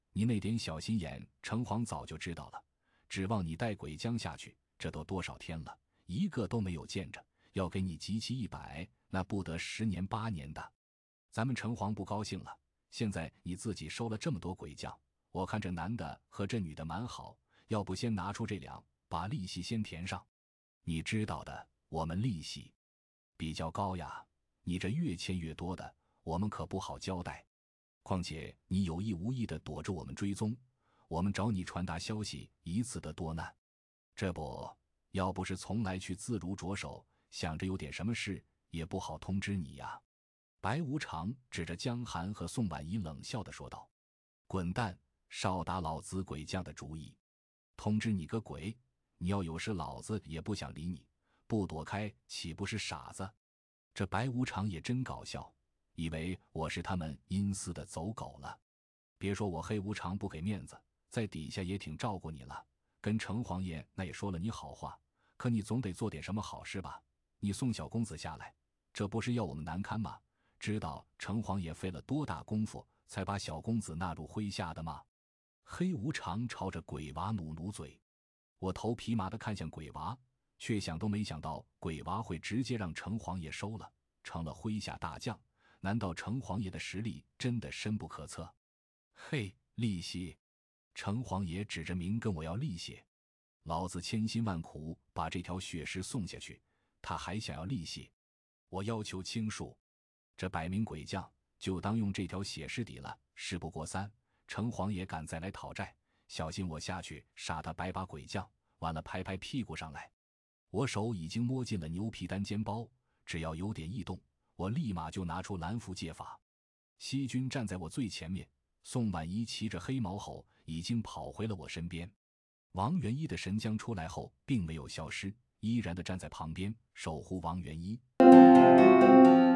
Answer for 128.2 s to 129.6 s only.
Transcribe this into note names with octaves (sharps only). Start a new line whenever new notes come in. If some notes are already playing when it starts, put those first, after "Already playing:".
Already playing: C4 F4
F3
C3
F#4
C4
F3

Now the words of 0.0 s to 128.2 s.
你那点小心眼，城隍早就知道了，指望你带鬼将下去，这都多少天了，一个都没有见着。要给你集齐一百，那不得十年八年的。咱们城隍不高兴了。现在你自己收了这么多鬼将，我看这男的和这女的蛮好，要不先拿出这两，把利息先填上。你知道的，我们利息比较高呀。你这越欠越多的，我们可不好交代。况且你有意无意的躲着我们追踪，我们找你传达消息，一次的多难。这不要不是从来去自如着手。想着有点什么事，也不好通知你呀。白无常指着江寒和宋婉仪冷笑的说道：“滚蛋！少打老子鬼将的主意！通知你个鬼！你要有事，老子也不想理你。不躲开，岂不是傻子？”这白无常也真搞笑，以为我是他们阴司的走狗了。别说我黑无常不给面子，在底下也挺照顾你了。跟城隍爷那也说了你好话，可你总得做点什么好事吧？你送小公子下来，这不是要我们难堪吗？知道城隍爷费了多大功夫才把小公子纳入麾下的吗？黑无常朝着鬼娃努努嘴，我头皮麻的看向鬼娃，却想都没想到鬼娃会直接让城隍爷收了，成了麾下大将。难道城隍爷的实力真的深不可测？嘿，利息！城隍爷指着明跟我要利息，老子千辛万苦把这条血尸送下去，他还想要利息？我要求清数，这摆明鬼将就当用这条血尸抵了。事不过三，城隍爷敢再来讨债，小心我下去杀他百把鬼将。完了，拍拍屁股上来，我手已经摸进了牛皮单肩包，只要有点异动，我立马就拿出蓝符借法。西军站在我最前面。宋婉仪骑着黑毛猴已经跑回了我身边，王元一的神将出来后并没有消失，依然的站在旁边守护王元一。